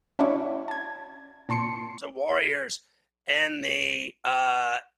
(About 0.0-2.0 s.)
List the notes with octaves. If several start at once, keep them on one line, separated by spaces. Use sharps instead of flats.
C#4 D4 E4 F#4 C#5 D5
A5 G#6
A#2 A5 C6 C7 C#7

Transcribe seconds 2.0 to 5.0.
The Warriors in the uh,